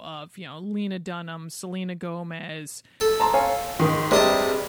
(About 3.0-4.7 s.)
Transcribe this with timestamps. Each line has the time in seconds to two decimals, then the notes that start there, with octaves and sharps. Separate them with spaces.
3.01 A4
3.20 A5 A#5 C6
3.33 C#5 F5 G#5
3.79 G#2 D#3
4.11 C3 G3 G#3 D4 B4 D#5 A5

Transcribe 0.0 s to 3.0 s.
of you know Lena Dunham, Selena Gomez.